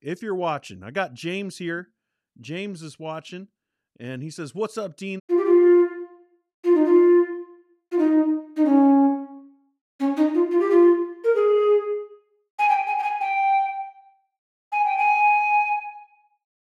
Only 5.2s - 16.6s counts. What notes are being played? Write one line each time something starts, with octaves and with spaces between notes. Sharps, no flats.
F4
G4
F4
F4
D#4
F4
F4
D#4
D#4
C#4
C#4
D#4
F4
F4
G4
F4
A#4
G#4
G#5
G5
G#5
G5
G#5
G5
G#5
G5
G#5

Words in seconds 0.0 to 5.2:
If you're watching, I got James here. James is watching, and he says, "What's up, Dean?